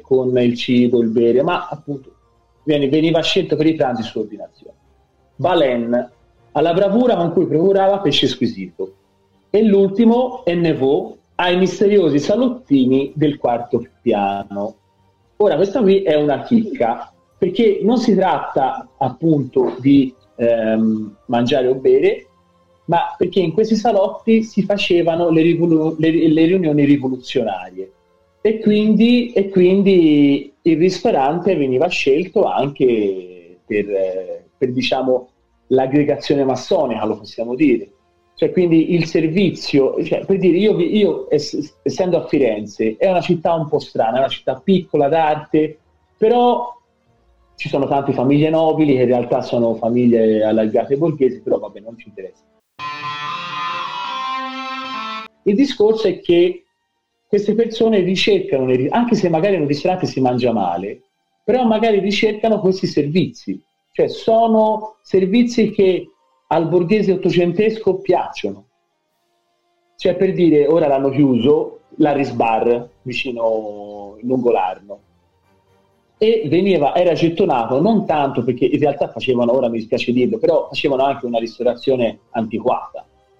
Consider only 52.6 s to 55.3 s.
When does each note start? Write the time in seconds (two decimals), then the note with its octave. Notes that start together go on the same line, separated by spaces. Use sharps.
52.79 D3
53.03 D3
53.27 F3
53.50 D3
53.68 F3
53.79 A3
53.86 G3
54.04 C4
54.85 C4
54.94 A3